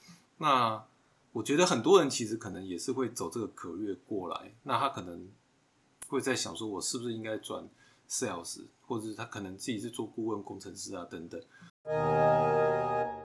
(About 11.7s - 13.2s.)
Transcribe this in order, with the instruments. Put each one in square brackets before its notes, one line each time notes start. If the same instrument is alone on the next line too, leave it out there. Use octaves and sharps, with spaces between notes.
[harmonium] D#2 B2 D#3 A#4 D#5 G#5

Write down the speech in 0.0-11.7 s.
那我觉得很多人其实可能也是会走这个可略过来，那他可能会在想说，我是不是应该转 sales，或者是他可能自己是做顾问工程师啊等等。